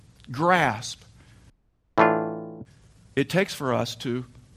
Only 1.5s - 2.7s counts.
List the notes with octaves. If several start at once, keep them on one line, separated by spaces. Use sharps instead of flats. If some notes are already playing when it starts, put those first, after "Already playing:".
A2 E3 A3 D4 F4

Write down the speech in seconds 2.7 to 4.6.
It takes for us to